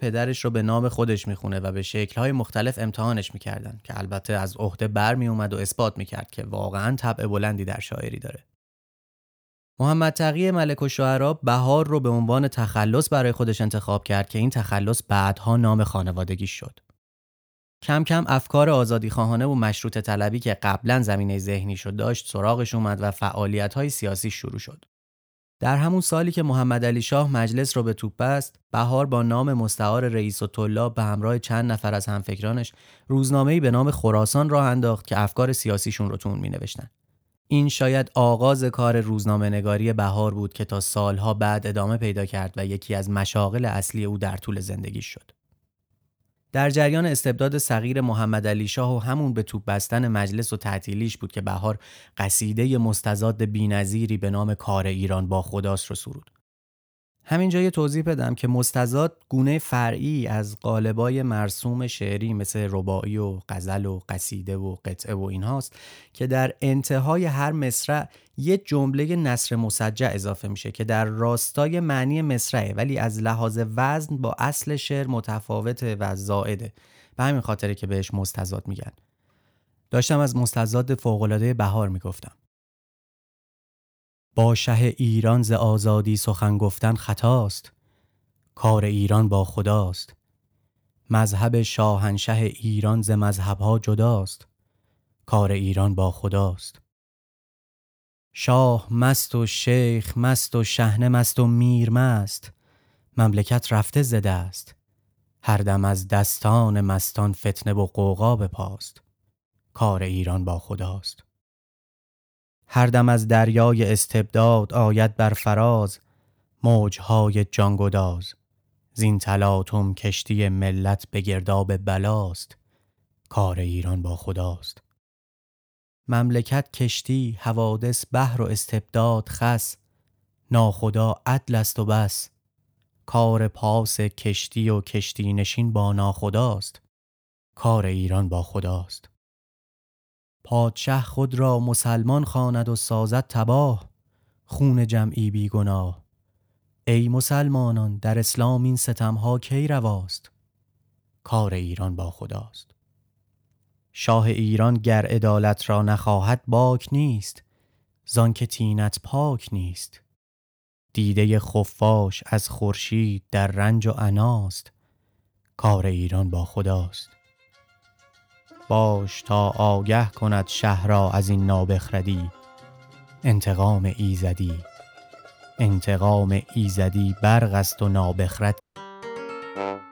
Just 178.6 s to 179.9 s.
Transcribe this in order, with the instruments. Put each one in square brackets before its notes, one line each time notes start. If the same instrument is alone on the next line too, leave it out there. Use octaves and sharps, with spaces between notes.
[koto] G3
A#3
C#4
A4
A#4
[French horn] G2 [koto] A4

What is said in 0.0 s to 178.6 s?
پدرش رو به نام خودش می‌خونه و به شکلهای مختلف امتحانش می‌کردن که البته از عهده بر میومد و اثبات می‌کرد که واقعا طبع بلندی در شاعری داره. محمد تقی ملک و شعرا بهار رو به عنوان تخلص برای خودش انتخاب کرد که این تخلص بعدها نام خانوادگی شد. کم کم افکار آزادی خواهانه و مشروط طلبی که قبلا زمینه ذهنی شد داشت سراغش اومد و فعالیت های سیاسی شروع شد. در همون سالی که محمد علی شاه مجلس رو به توپ بست، بهار با نام مستعار رئیس و طلاب به همراه چند نفر از همفکرانش روزنامه‌ای به نام خراسان راه انداخت که افکار سیاسیشون رو تون می نوشتن. این شاید آغاز کار روزنامه نگاری بهار بود که تا سالها بعد ادامه پیدا کرد و یکی از مشاغل اصلی او در طول زندگی شد. در جریان استبداد صغیر محمد علی شاه و همون به توپ بستن مجلس و تعطیلیش بود که بهار قصیده مستزاد بینظیری به نام کار ایران با خداست رو سرود. همینجا یه توضیح بدم که مستزاد گونه فرعی از قالبای مرسوم شعری مثل رباعی و غزل و قصیده و قطعه و اینهاست که در انتهای هر مصرع یه جمله نصر مسجع اضافه میشه که در راستای معنی مصرعه ولی از لحاظ وزن با اصل شعر متفاوته و زائده. به همین خاطره که بهش مستزاد میگن. داشتم از مستزاد فوقالعاده بهار می‌گفتم. با شه ایران ز آزادی سخن گفتن خطاست. کار ایران با خداست. مذهب شاهنشه ایران ز مذهبها جداست. کار ایران با خداست. شاه مست و شیخ مست و شهنه مست و میر مست. مملکت رفته زده است هر دم از دستان مستان فتنه و قوقا بپاست. کار ایران با خداست. هر دم از دریای استبداد آید بر فراز موجهای جانگداز زین تلاطم کشتی ملت به گرداب بلاست کار ایران با خداست. مملکت کشتی حوادث بحر و استبداد خس ناخدا عدل است و بس. کار پاس کشتی و کشتی نشین با ناخداست کار ایران با خداست. پادشه خود را مسلمان خواند و سازد تباه. خون جمعی بی گناه ای مسلمانان در اسلام این ستمها کی رواست؟ کار ایران با خداست. شاه ایران گر عدالت را نخواهد باک نیست. زان که تینت پاک نیست. دیده خفاش از خورشید در رنج و عناست کار ایران با خداست. باش تا آگه کند شهر را از این نابخردی. انتقام ایزدی. انتقام ایزدی برق است و نابخرد